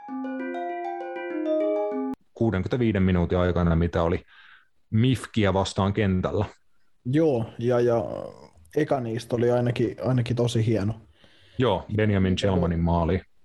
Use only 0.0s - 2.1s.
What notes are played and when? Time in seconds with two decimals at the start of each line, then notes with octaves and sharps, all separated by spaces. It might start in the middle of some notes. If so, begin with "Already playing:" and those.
Already playing: G#5
0.08 C4
0.24 C5
0.40 F4
0.54 F5
0.70 F4
0.85 G5
1.01 C5
1.16 F4
1.30 D#4
1.46 D#5
1.60 G#4
1.76 G#5
1.92 C4